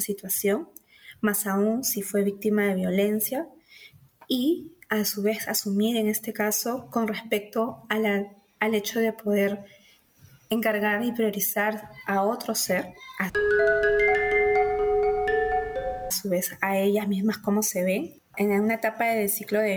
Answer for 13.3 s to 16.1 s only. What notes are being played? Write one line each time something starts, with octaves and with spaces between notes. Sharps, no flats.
G#4 G#6
F#6
E5
F#6
G#4 G#6
C7
F#5
A6
G#4 C7
F#5
G#4
F#5
A4 A6
F#5
C5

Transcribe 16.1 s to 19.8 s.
su vez a ellas mismas cómo se ven, en una etapa del ciclo de